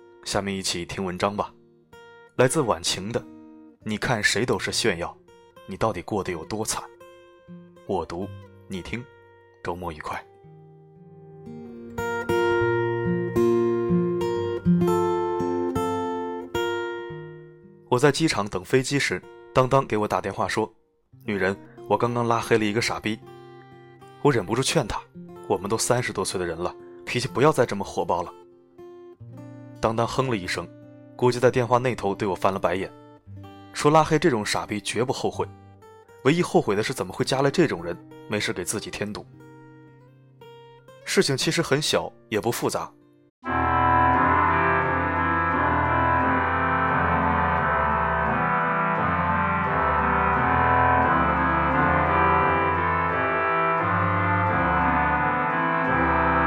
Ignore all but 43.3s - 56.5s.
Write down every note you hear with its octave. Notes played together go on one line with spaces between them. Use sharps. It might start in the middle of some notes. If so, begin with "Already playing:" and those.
E2 B2 C4 E4
F2 C3 E3 D4 F4
E4 G4
F2 E3 D4 F4
C4 E4
E2 B2 D4 F4
C4 E4
F2 C3 E3 A3 C4
E2 D3 F3
A3
D2 C3 E3
A3
A2 E3 G3 B3
G3
F2 D3 F3 A3
G3
D2 C3 E3 A3
G3 B3
E2 B2 A3 C4
D2 D3 F3 C4 E4
C4 E4
E2 D3 F3 D4 F4
E4 G4
F2 E3
F4 A4
A2 E3 E4 G4
G2 F3 D4 F4
D2 D3 F3 C4 E4
B3 D4
A2 E3
C4 E4
D2 C3 E3 C4 E4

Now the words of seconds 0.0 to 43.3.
下面一起听文章吧，来自晚晴的。你看谁都是炫耀，你到底过得有多惨？我读，你听，周末愉快。我在机场等飞机时，当当给我打电话说：“女人，我刚刚拉黑了一个傻逼。”我忍不住劝他：“我们都三十多岁的人了，脾气不要再这么火爆了。”当当哼了一声，估计在电话那头对我翻了白眼。说拉黑这种傻逼绝不后悔，唯一后悔的是怎么会加了这种人，没事给自己添堵。事情其实很小，也不复杂，